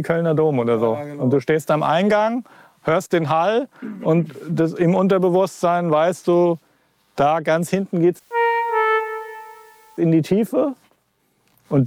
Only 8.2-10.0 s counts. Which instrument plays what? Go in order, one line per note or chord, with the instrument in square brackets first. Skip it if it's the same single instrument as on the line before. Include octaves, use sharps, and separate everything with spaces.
[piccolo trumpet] A#4
A4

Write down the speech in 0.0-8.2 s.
Kölner Dom oder so. Ja, genau. Und du stehst am Eingang, hörst den Hall und das, im Unterbewusstsein weißt du, da ganz hinten geht's